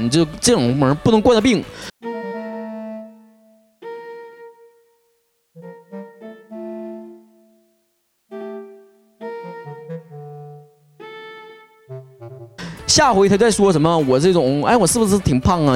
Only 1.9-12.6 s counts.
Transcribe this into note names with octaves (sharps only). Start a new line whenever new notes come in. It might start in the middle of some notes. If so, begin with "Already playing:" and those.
A#3 A#4
A3
G3
A3
A#4
E3
F3 A#4
G3 A#4
A3 A4
A3 F4
A3 G4
A3 A#4
F3
D3
E3
D3
A4
C3
A#2
C3
A#2